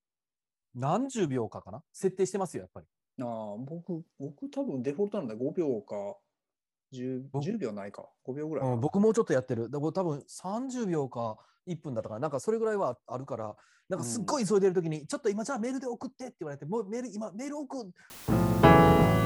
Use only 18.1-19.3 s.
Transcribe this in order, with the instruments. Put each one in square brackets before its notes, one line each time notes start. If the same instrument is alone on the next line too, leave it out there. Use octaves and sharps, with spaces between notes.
[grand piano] B1 A2 F3
[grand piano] F1 E2 C#3 F#3 A3 [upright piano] E3
[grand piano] A1 A2 F#3